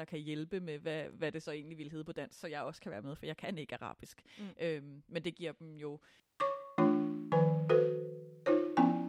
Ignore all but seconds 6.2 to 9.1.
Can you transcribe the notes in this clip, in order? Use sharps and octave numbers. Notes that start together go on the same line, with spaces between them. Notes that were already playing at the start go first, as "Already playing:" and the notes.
C#5 C#6 D6
E3 A3 D4 F4 C#5
D#3 F3 B4 G#5
F#4 A4 B4 C5
D#4 F4 C5 C#5
F3 B3 C#4 E4 G#5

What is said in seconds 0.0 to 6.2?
kan hjælpe med, hvad, hvad det så egentlig ville hedde på dansk, så jeg også kan være med, for jeg kan ikke arabisk. Mm. Øhm, men det giver dem jo